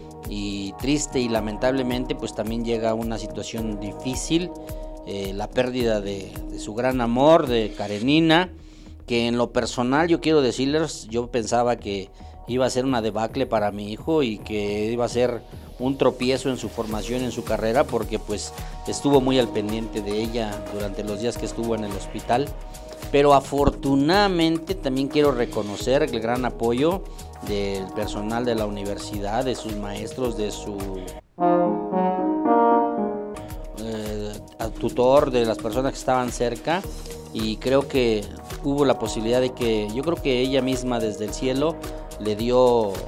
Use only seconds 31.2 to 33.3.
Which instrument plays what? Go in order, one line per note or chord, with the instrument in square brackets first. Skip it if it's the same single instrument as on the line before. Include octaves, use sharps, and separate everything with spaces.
[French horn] F3 [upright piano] D#4
[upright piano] G#3
[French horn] F#3 [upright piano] G#3
[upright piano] D#4
[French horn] A#3 [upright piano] D4
[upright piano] D4
G#3